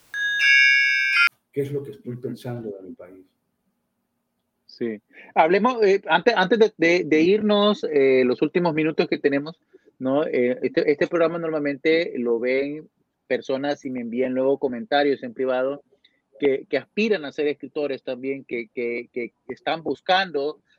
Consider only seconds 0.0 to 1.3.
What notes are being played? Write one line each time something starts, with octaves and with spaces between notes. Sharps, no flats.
G#6
G6 G#6 C#7 D7 E7 F7
F6 C7 D7 D#7